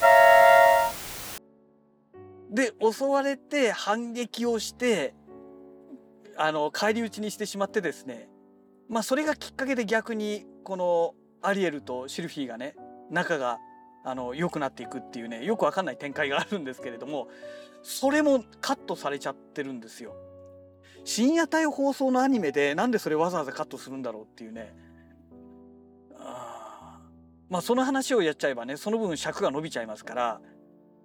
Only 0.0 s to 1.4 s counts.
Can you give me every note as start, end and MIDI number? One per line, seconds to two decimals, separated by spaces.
0.02 0.87 73
0.02 0.87 76
0.02 0.87 77
0.02 0.87 82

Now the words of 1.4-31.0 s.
で、襲われて反撃をして、あの、返り討ちにしてしまってですね。まあ、それがきっかけで逆に、このアリエルとシルフィーがね、仲が、あの、良くなっていくっていうね、よくわかんない展開があるんですけれども、それもカットされちゃってるんですよ。深夜帯放送のアニメでなんでそれわざわざカットするんだろうっていうね。あまあその話をやっちゃえばね、その分尺が伸びちゃいますから、